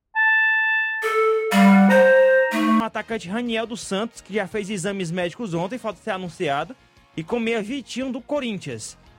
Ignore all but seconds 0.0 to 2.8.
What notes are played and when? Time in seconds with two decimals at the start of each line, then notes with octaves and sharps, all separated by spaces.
0.16 A5
1.03 A4
1.52 G3 F5
1.67 F#5
1.90 C5 A#5
2.52 A3 D#4